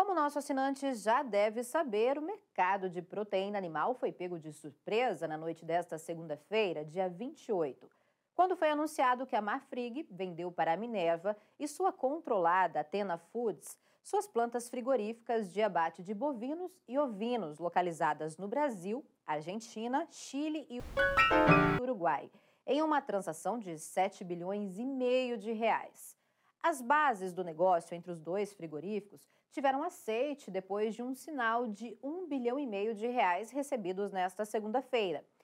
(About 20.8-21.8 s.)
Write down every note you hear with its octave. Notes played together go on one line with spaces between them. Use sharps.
C#5 F#6 G#6
E6 A#6 D7 E7 F7
D#4 F4 A4 C5
A#1 D3 G4 D6 F6 D#7